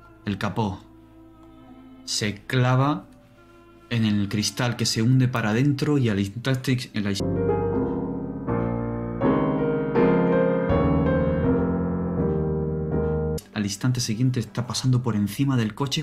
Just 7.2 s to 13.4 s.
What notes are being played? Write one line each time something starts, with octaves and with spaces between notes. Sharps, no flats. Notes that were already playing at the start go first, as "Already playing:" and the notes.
Already playing: G1 F2 C#3 G3 C5
A#4
G#4
A#4
C#2 C3 F3 G#3
A#1 A#2 F3
C#2 C3 D#3 G#3 C#5
A#4
C#2 C3 F3 G#3 A#4
A#4
C5
F1 D#2 C#3 C#5
C5
F1 F2 C3 A#4
D#2 D#3 G3
D#2 D#3 G#3 A#4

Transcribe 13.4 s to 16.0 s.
al instante siguiente está pasando por encima del coche.